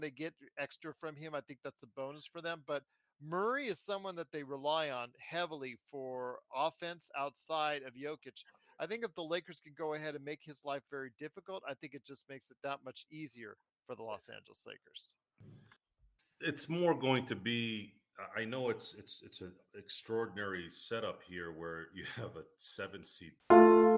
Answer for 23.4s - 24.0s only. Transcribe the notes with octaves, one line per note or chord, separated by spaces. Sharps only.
A3 F4